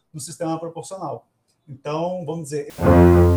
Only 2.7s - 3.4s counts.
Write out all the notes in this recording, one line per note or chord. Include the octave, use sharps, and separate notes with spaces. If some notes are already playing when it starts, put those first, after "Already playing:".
F2